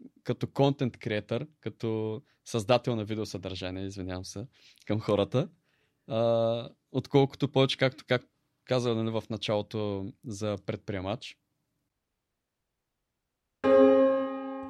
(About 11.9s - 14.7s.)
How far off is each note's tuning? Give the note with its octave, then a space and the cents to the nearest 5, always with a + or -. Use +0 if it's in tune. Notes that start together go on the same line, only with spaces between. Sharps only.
C4 +40 G#4 +0